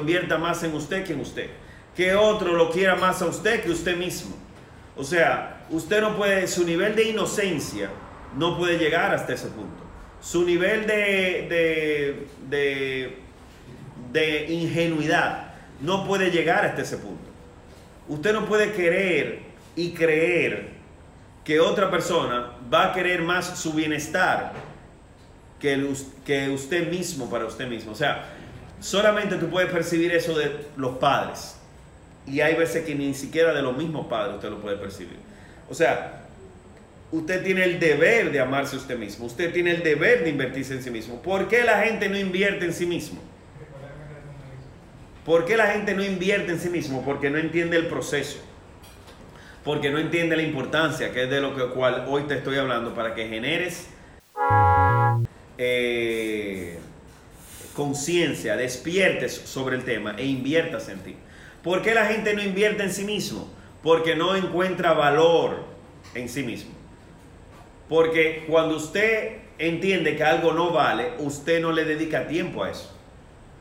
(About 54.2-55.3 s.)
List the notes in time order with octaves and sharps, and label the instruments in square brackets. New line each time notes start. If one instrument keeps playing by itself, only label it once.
[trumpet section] C#4 G#4 B4
[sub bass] G#2
F#2
F#2
A#2